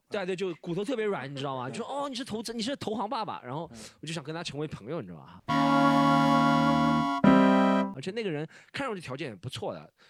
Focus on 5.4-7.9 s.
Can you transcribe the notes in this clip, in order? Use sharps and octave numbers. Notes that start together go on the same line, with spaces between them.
D#2 C#4 F5 B5 C#6
G3 C4 D#5 E5 G5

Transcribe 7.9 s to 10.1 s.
而且那个人看上去条件也不错的，